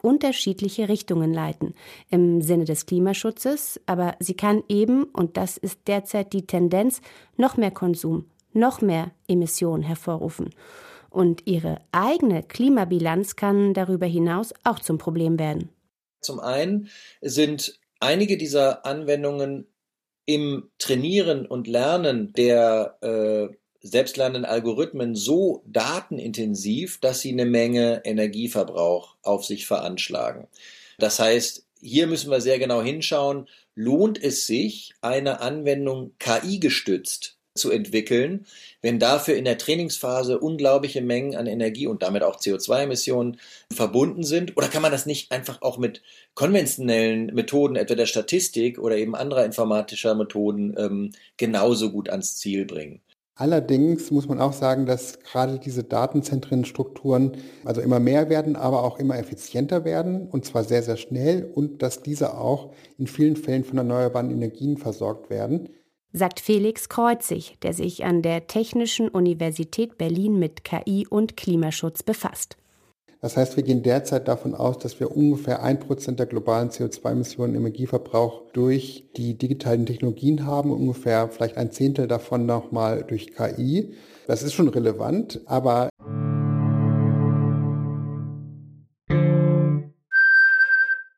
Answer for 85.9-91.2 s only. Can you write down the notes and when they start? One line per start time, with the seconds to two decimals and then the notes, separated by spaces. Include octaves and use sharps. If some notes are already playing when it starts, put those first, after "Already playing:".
86.02 A2 D3
89.10 D3 F3
90.12 G6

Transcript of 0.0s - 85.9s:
unterschiedliche Richtungen leiten, im Sinne des Klimaschutzes, aber sie kann eben, und das ist derzeit die Tendenz, noch mehr Konsum, noch mehr Emissionen hervorrufen. Und ihre eigene Klimabilanz kann darüber hinaus auch zum Problem werden. Zum einen sind einige dieser Anwendungen im Trainieren und Lernen der äh, selbstlernenden Algorithmen so datenintensiv, dass sie eine Menge Energieverbrauch auf sich veranschlagen. Das heißt, hier müssen wir sehr genau hinschauen, lohnt es sich, eine Anwendung KI gestützt zu entwickeln, wenn dafür in der Trainingsphase unglaubliche Mengen an Energie und damit auch CO2-Emissionen verbunden sind? Oder kann man das nicht einfach auch mit konventionellen Methoden, etwa der Statistik oder eben anderer informatischer Methoden, ähm, genauso gut ans Ziel bringen? Allerdings muss man auch sagen, dass gerade diese Datenzentrenstrukturen also immer mehr werden, aber auch immer effizienter werden und zwar sehr, sehr schnell und dass diese auch in vielen Fällen von erneuerbaren Energien versorgt werden sagt Felix Kreuzig, der sich an der Technischen Universität Berlin mit KI und Klimaschutz befasst. Das heißt, wir gehen derzeit davon aus, dass wir ungefähr ein Prozent der globalen CO2-Emissionen im Energieverbrauch durch die digitalen Technologien haben, ungefähr vielleicht ein Zehntel davon nochmal durch KI. Das ist schon relevant, aber